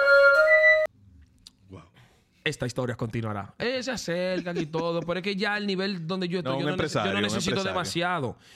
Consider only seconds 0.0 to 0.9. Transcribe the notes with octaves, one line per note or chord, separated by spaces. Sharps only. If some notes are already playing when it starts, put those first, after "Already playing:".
Already playing: C#5 F6
D#5
B6
B6